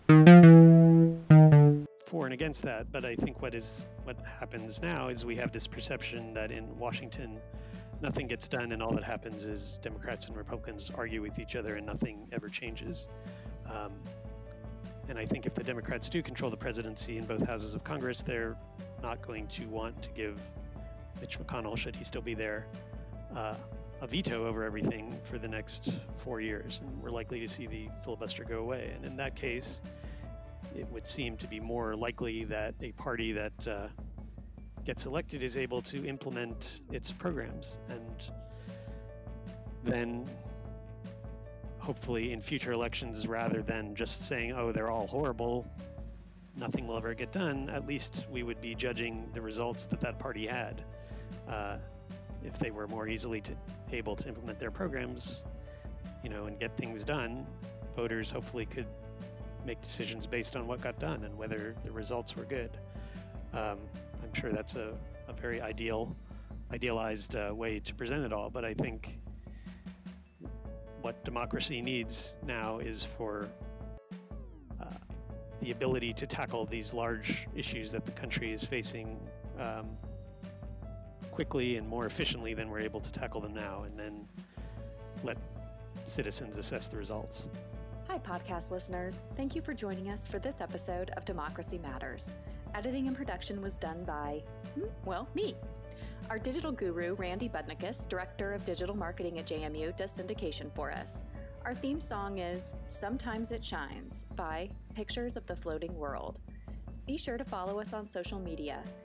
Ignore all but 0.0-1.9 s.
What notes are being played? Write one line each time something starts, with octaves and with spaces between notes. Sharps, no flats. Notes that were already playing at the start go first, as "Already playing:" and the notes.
D#3
F3
E3
D#3
D3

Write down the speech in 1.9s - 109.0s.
for and against that. But I think what is what happens now is we have this perception that in Washington, nothing gets done, and all that happens is Democrats and Republicans argue with each other, and nothing ever changes. Um, and I think if the Democrats do control the presidency in both houses of Congress, they're not going to want to give Mitch McConnell, should he still be there, uh, a veto over everything for the next four years. And we're likely to see the filibuster go away. And in that case, it would seem to be more likely that a party that uh, gets elected is able to implement its programs and then hopefully in future elections rather than just saying oh they're all horrible nothing will ever get done at least we would be judging the results that that party had uh, if they were more easily to, able to implement their programs you know and get things done voters hopefully could make decisions based on what got done and whether the results were good um, I'm sure that's a, a very ideal, idealized uh, way to present it all. But I think what democracy needs now is for uh, the ability to tackle these large issues that the country is facing um, quickly and more efficiently than we're able to tackle them now, and then let citizens assess the results. Hi, podcast listeners. Thank you for joining us for this episode of Democracy Matters. Editing and production was done by, hmm, well, me. Our digital guru, Randy Budnikus, Director of Digital Marketing at JMU, does syndication for us. Our theme song is Sometimes It Shines by Pictures of the Floating World. Be sure to follow us on social media.